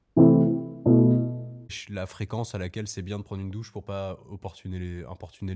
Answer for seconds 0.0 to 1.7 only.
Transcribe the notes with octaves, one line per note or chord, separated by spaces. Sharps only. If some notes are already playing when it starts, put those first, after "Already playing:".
C3 E3 A3 C4 E4
B2 A3 E4